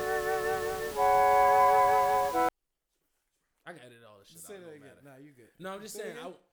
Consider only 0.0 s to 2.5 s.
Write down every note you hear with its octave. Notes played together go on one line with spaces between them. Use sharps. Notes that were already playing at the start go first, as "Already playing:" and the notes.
Already playing: F#4 A4 D5
G#4 C#5 F#5 B5
E4 B4 F#5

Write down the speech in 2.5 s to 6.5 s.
I can edit all this shit Say out. that no again. matter. Nah, you good. No, I'm just Say saying. I, again.